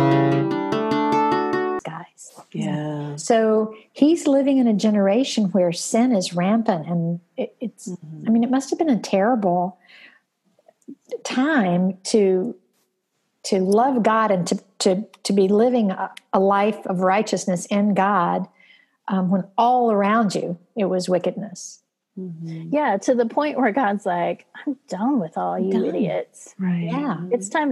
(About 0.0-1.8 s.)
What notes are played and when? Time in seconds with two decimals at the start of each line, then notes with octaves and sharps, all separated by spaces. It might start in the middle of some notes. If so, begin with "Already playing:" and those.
Already playing: C#3 E3
0.11 G3
0.32 G3
0.51 D4
0.72 A3
0.91 D4
1.12 A4
1.32 F#4
1.53 F#4